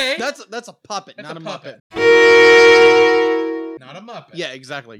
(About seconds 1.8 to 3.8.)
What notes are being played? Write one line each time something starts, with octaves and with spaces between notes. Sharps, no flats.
E4 F#4 A#4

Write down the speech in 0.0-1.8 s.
Okay. That's that's a puppet, That's not a puppet, Muppet.